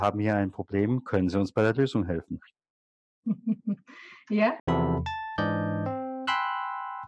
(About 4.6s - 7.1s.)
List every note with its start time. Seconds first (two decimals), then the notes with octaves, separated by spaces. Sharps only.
4.67 E2 C3 F3 B3 A4 B5
5.06 A5 A6
5.38 G#2 E3 D4 D5 D#5 G6
5.86 C4
6.27 G5 G#5 B5 C6 E6 F#6